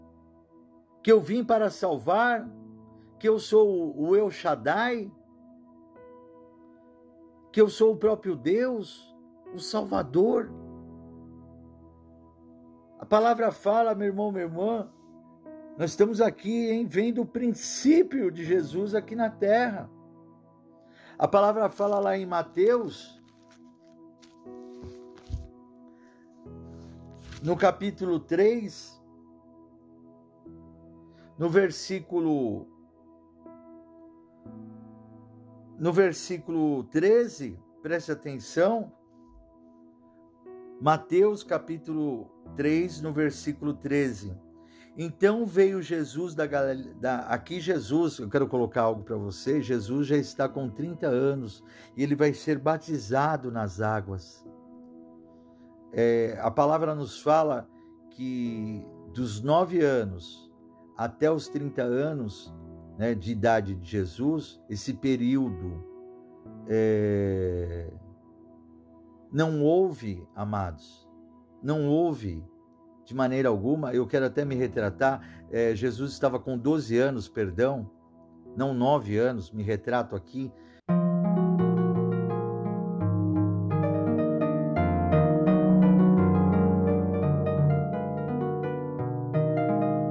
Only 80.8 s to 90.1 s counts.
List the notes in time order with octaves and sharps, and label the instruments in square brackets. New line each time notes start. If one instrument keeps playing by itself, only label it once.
[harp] F3 D#5
G#3
F#4
A#2 F#4
F#4
A#2 F#4
A#4
F3 G#4
G#3
G#2
G#2
D#3 G#4
D5
D#5
A#3
D#5
D4 D#5
F2 F5
D#3 D#5
F#3 D#5
D4 B4
F#4
F#2 F4
G#4
G#3 A#4
D4 D5
D5
D3 D#5
D#5
D3
F5
G#3 B4
A#4
B3
F#4
D4 B4
B2
D#3 D#5
F5
G#3
D#5